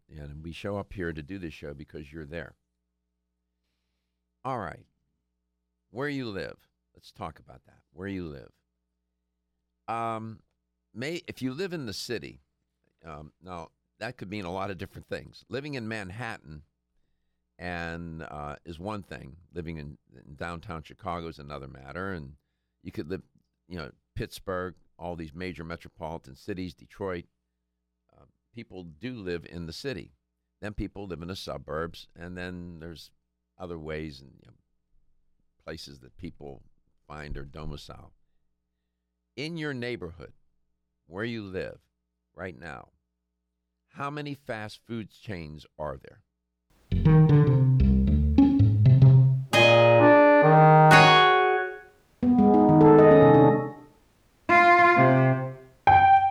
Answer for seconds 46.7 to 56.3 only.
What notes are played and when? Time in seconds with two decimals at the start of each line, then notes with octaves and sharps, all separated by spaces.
46.92 F1
47.05 D#3
47.29 D3
47.47 C3
47.80 C2
48.07 D2
48.38 C#4
48.59 G#2
48.85 C3
49.02 C3
49.53 A#2 G#4 D#5
50.01 D4
50.43 D#3
50.91 F#4 G#4 C#5
52.23 B3
52.38 G#3
52.54 D#4
52.69 D#3
52.81 A4
52.98 D#5
53.11 C#4
53.22 C3
53.34 D4
54.49 F4
54.96 C3
55.87 G5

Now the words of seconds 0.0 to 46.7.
And we show up here to do this show because you're there. All right. Where you live. Let's talk about that. Where you live. Um, may if you live in the city, um, now that could mean a lot of different things. Living in Manhattan and uh, is one thing. Living in, in downtown Chicago is another matter. And you could live, you know, Pittsburgh, all these major metropolitan cities, Detroit. People do live in the city. Then people live in the suburbs, and then there's other ways and you know, places that people find their domicile. In your neighborhood, where you live right now, how many fast food chains are there?